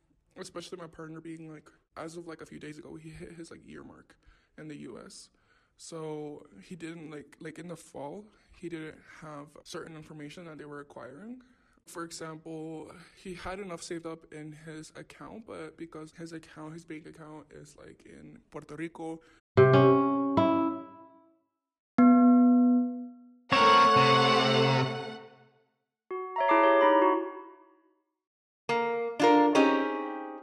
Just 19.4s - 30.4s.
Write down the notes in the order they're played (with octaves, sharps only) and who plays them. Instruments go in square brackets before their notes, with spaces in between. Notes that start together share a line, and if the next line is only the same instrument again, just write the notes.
[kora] C3
C#4
E4
[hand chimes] B3
[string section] A3 F#5 [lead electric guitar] C4 A#4 [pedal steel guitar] C#5
[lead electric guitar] C3
[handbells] F#4
C#5 E5 A#5
E4 G#4 A5 D6 C7
G4 C#5
D#4 E4 A#5 B5
F#4
[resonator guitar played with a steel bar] A#3
D4 F4 A#4
C4 C#4 D#4 G4 G#4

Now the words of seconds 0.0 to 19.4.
especially my partner being like as of like a few days ago he hit his like year mark in the US. So he didn't like like in the fall he didn't have certain information that they were acquiring. For example, he had enough saved up in his account, but because his account, his bank account is like in Puerto Rico,